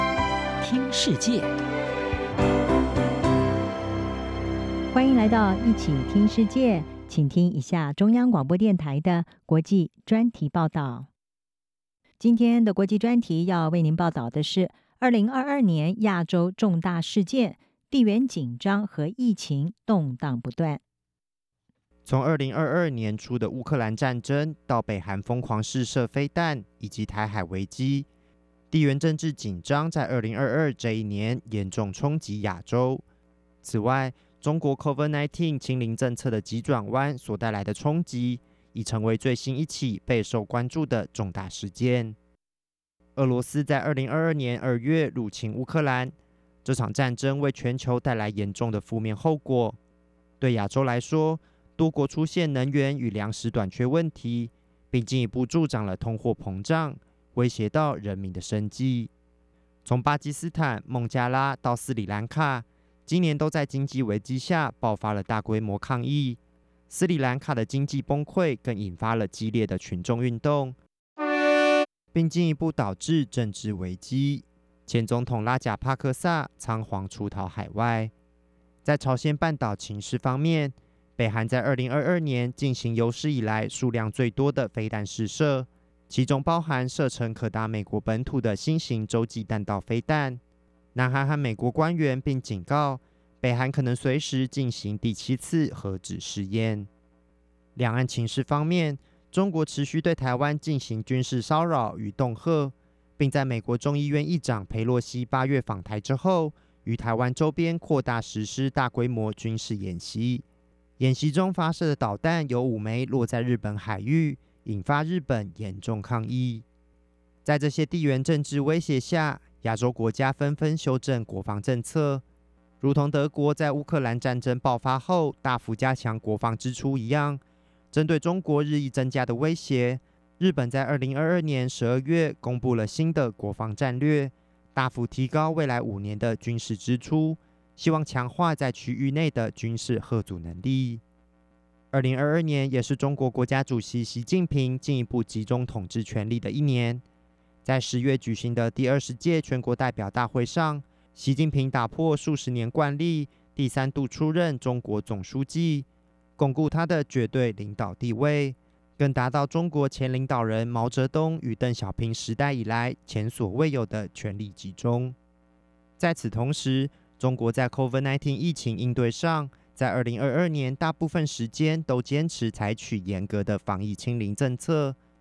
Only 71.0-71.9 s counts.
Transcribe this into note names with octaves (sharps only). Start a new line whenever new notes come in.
D4 F#4 D5